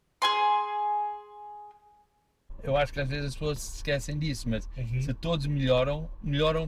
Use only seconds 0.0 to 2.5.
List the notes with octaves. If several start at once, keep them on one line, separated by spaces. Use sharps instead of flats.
G#4 G#5 C6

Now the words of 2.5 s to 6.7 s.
eu acho que às vezes as pessoas se esquecem disso, mas se todos melhoram, melhoram